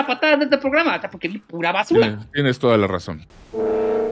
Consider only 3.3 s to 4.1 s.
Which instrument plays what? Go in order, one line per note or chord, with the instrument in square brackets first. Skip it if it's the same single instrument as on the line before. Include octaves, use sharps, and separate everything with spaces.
[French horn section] G#2 A#3 E4 A4